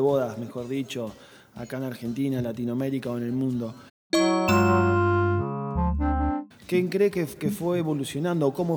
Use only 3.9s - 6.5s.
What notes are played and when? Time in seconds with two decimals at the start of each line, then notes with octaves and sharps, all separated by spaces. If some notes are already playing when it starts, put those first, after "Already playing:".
4.13 F#3 E4 D#5 C#6
4.48 G2 G#3 F4 C6 E7
5.31 C#3
5.75 D2 F3
5.99 C4 D4
6.19 D4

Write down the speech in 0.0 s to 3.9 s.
bodas, mejor dicho, acá en Argentina, en Latinoamérica o en el mundo.